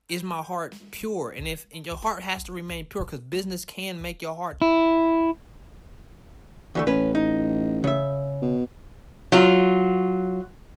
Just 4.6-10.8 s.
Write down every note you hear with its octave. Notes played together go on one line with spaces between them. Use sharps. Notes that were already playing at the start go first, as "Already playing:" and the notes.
E4
D2 E3 A3
A1 C#4 B4
D#4
C#3 E5
B2
F#3 F4